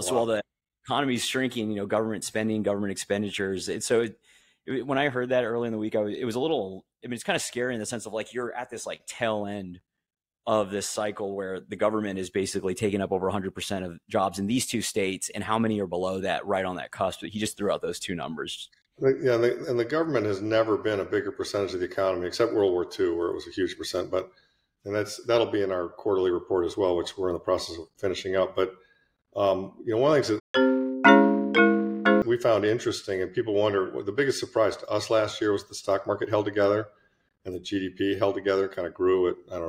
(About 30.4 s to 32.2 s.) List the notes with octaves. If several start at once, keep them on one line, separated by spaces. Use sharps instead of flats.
C4 G4 C5
G#3 C#4 E4 G#4 C#5
G#3 E4 A#4
G#3 C#4 E4 G#4 C5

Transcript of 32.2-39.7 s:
that we found interesting and people wonder well, the biggest surprise to us last year was the stock market held together and the GDP held together, kind of grew at I don't